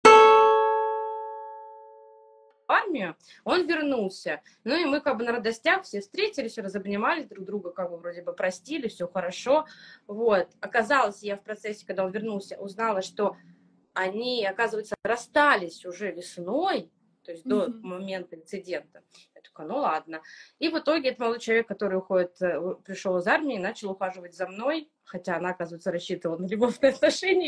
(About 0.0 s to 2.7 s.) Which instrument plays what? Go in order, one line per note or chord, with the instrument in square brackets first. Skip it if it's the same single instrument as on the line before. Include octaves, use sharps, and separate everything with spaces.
[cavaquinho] A4 C#5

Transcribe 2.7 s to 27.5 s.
армию, он вернулся. Ну и мы как бы на радостях все встретились, разобнимались друг друга, как бы вроде бы простили, все хорошо. Вот. Оказалось, я в процессе, когда он вернулся, узнала, что они, оказывается, расстались уже весной, то есть до mm-hmm. момента инцидента. Я такая, ну ладно. И в итоге этот молодой человек, который уходит, э, пришел из армии, начал ухаживать за мной, хотя она, оказывается, рассчитывала на любовные отношения.